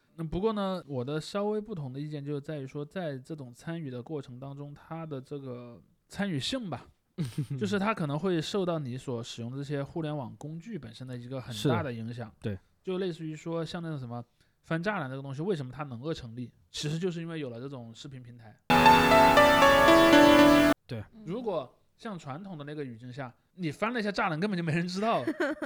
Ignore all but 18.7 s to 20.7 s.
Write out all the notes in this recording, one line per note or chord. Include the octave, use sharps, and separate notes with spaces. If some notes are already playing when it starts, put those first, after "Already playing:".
Already playing: F#2 C#3 E3 B3 G#5 A5
A5
E5
D5
C#5
E4
D4
D4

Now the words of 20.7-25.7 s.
对，嗯如果像传统的那个语境下，你翻了一下栅栏，根本就没人知道。